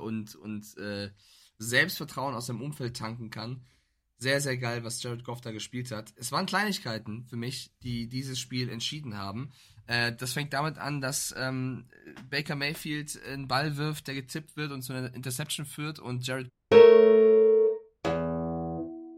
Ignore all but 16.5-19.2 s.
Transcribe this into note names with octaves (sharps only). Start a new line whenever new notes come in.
A3 A#4 C#5
E2